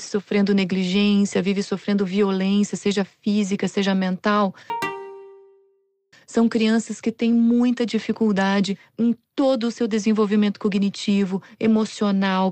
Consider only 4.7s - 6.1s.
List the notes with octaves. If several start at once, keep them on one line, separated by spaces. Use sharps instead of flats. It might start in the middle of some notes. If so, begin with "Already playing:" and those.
Already playing: A#4
G4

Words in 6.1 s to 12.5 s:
são crianças que têm muita dificuldade em todo o seu desenvolvimento cognitivo, emocional,